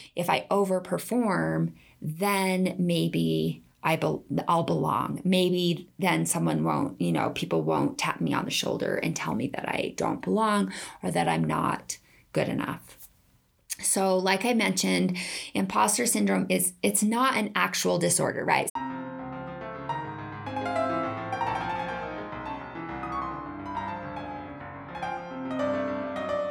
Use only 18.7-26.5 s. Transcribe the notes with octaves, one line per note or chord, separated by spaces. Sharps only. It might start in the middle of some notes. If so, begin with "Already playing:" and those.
C3 A#5
F3
C3
C#2
F3
F3
A3
C#3
D#3 A#5
G#2
G#2
G#2
C4 G#5
G#5
G#3 F5
C4 E5
E3
A2
F3
A#3 G5
A#5
B1 A5
G5
F3 G#5
A5
F3 G#5
A#3 G5
D#4
G#3
B1
C#4 A5
B1
E3
C2
E3 D#6
C#6
E3 C6
D3
G2
G2
B5
G2 A#5
F3 A5
D2
E1 G#5
E1
C#3
F#1
F#2
F3
G#5
F3 G5
F3
C3
C3
D#5
G2 D5
A3
G2
G2
F#3 D#5
D5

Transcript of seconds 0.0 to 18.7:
if I overperform, then maybe I be- I'll belong. Maybe then someone won't, you know, people won't tap me on the shoulder and tell me that I don't belong or that I'm not good enough. So, like I mentioned, imposter syndrome is it's not an actual disorder, right?